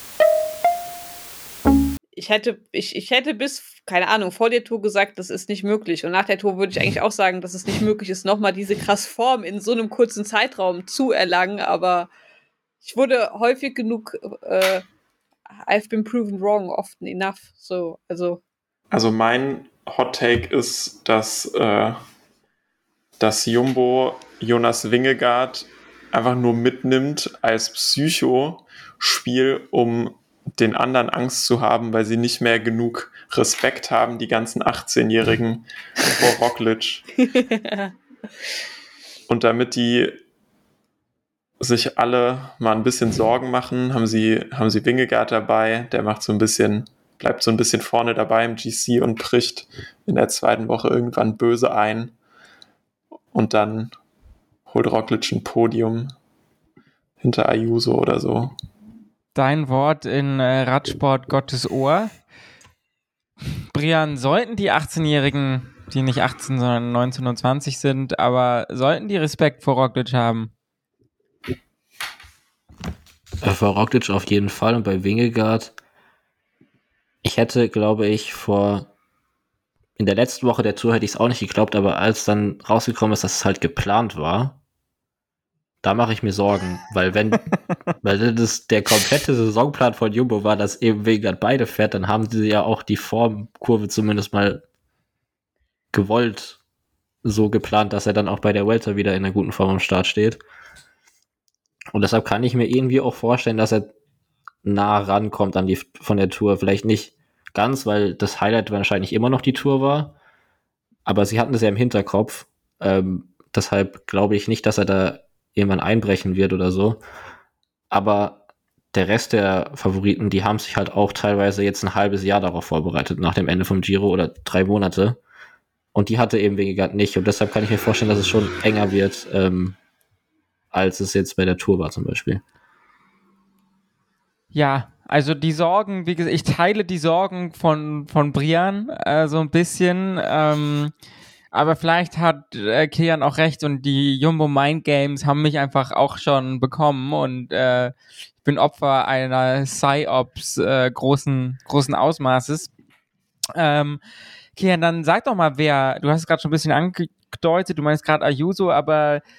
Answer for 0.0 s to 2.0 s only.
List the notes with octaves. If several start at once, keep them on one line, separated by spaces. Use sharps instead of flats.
D#5 E5
F5
D2 C#4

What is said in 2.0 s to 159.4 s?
ich hätte, ich, ich hätte bis, keine Ahnung, vor der Tour gesagt, das ist nicht möglich. Und nach der Tour würde ich eigentlich auch sagen, dass es nicht möglich ist, nochmal diese krass Form in so einem kurzen Zeitraum zu erlangen. Aber ich wurde häufig genug, äh, I've been proven wrong often enough. So, also. Also mein Hot Take ist, dass, äh, dass Jumbo Jonas Wingegaard einfach nur mitnimmt als Psycho-Spiel, um den anderen Angst zu haben, weil sie nicht mehr genug Respekt haben, die ganzen 18-Jährigen vor Roglic. Und damit die sich alle mal ein bisschen Sorgen machen, haben sie, haben sie Wingegaard dabei, der macht so ein bisschen, bleibt so ein bisschen vorne dabei im GC und bricht in der zweiten Woche irgendwann böse ein. Und dann holt Roglic ein Podium hinter Ayuso oder so. Dein Wort in äh, Radsport Gottes Ohr. Brian, sollten die 18-Jährigen, die nicht 18, sondern 19 und 20 sind, aber sollten die Respekt vor Roglic haben? Äh, Für Roglic auf jeden Fall und bei Wingegaard. Ich hätte, glaube ich, vor in der letzten Woche der Tour hätte ich es auch nicht geglaubt, aber als dann rausgekommen ist, dass es halt geplant war, da mache ich mir Sorgen, weil wenn, weil das der komplette Saisonplan von Jumbo war, dass eben Wingegaard beide fährt, dann haben sie ja auch die Formkurve zumindest mal gewollt so geplant, dass er dann auch bei der Welter wieder in einer guten Form am Start steht. Und deshalb kann ich mir irgendwie auch vorstellen, dass er nah rankommt an die von der Tour. Vielleicht nicht ganz, weil das Highlight wahrscheinlich immer noch die Tour war. Aber sie hatten es ja im Hinterkopf. Ähm, deshalb glaube ich nicht, dass er da irgendwann einbrechen wird oder so. Aber der Rest der Favoriten, die haben sich halt auch teilweise jetzt ein halbes Jahr darauf vorbereitet, nach dem Ende vom Giro oder drei Monate. Und die hatte eben Wingegaard nicht. Und deshalb kann ich mir vorstellen, dass es schon enger wird, ähm, als es jetzt bei der Tour war zum Beispiel. Ja, also die Sorgen, wie gesagt, ich teile die Sorgen von, von Brian äh, so ein bisschen. Ähm, Aber vielleicht hat äh, Kilian auch recht und die Jumbo Mind Games haben mich einfach auch schon bekommen und äh, ich bin Opfer einer Psyops äh, großen, großen Ausmaßes. Ähm, Kilian, dann sag doch mal, wer, du hast es gerade schon ein bisschen angedeutet, du meinst gerade Ayuso, aber